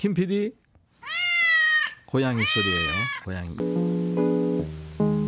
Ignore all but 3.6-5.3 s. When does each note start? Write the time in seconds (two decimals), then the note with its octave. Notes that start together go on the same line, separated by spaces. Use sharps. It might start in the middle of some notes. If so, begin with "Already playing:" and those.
Already playing: F3 B3 D4 G#4 B4
3.76 F3
4.17 B3 D4 G#4 B4
4.59 D#2
5.00 D#3 G#3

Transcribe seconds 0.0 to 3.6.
김 PD. 고양이 소리예요. 고양이.